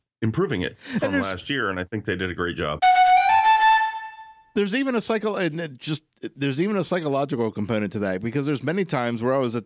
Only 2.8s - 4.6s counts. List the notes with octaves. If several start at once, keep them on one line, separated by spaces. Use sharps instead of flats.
F#5
F#5
F#5
G5
A5
A5
A5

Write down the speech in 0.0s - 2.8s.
improving it from last year. And I think they did a great job.